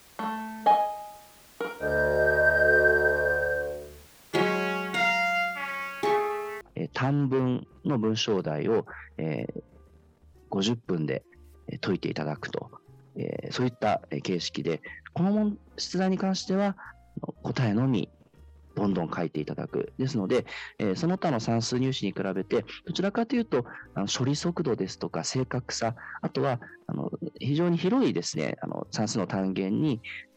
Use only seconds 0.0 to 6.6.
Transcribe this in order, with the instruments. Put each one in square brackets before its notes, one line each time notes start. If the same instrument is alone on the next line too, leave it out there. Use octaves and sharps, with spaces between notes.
[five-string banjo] A3
D#5 G#5
A#4
[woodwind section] D2 [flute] D#5 [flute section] G6
[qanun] F#3 G#3 [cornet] C#4
[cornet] F5 [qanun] A#5
[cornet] C#4
[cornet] A3 [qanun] G#4 C#6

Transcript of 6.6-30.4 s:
え短文の文章題を、えー、50分で 解いていただくと、えー、そういった形式で、この出題に関しては答えのみどんどん書いていただく。ですので、えー、その他の算数入試に比べて、どちらかというと、あの処理速度ですとか正確さ、あとはあの非常に広いですね、あの算数の単元に